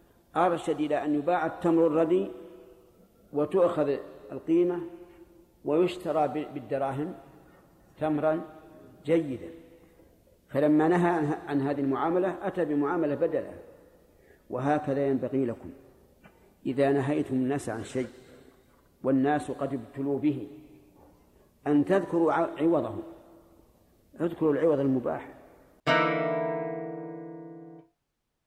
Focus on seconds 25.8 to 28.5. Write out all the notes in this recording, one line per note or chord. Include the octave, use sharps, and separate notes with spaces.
D3 E3 A#3 D#4 E4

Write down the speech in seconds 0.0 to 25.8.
أرشد إلى أن يباع التمر الردي وتؤخذ القيمة ويشترى بالدراهم تمرا جيدا. فلما نهى عن هذه المعاملة أتى بمعاملة بدلها وهكذا ينبغي لكم. إذا نهيتم الناس عن شيء والناس قد ابتلوا به أن تذكروا عوضه اذكروا العوض المباح